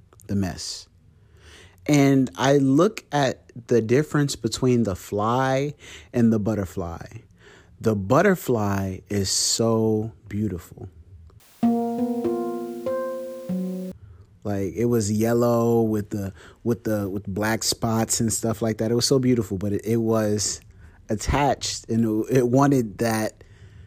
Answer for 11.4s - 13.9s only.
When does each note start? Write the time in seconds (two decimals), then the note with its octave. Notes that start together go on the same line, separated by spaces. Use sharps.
11.63 A#3
11.98 B3
12.24 F4
12.86 C5
13.49 F#3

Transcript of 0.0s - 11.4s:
the mess. And I look at the difference between the fly and the butterfly. The butterfly is so beautiful.